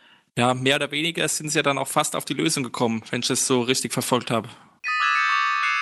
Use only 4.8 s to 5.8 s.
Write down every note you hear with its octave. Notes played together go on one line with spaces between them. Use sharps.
D#6 A6 B6 D#7
D6 E6 F#6 G#6 A6 E7
G6 A6 C#7
C#6 D6
A6
F#6 C7 C#7 E7 F7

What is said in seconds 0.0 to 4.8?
ja, mehr oder weniger sind sie ja dann auch fast auf die Lösung gekommen, wenn ich das so richtig verfolgt habe.